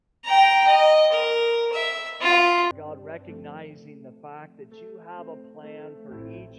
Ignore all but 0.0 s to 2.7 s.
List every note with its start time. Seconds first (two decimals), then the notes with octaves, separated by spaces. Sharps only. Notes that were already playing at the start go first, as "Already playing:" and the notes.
0.24 G5 A#5
0.67 D#5
1.12 A#4
1.73 E5
2.21 F4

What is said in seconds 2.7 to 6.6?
God, recognizing the fact that you have a plan for each